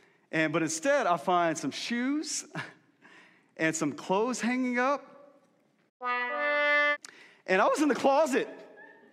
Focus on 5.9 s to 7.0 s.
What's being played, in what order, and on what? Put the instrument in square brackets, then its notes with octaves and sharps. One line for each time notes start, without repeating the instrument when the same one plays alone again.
[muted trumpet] B3
D4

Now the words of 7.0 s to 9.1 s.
And I was in the closet.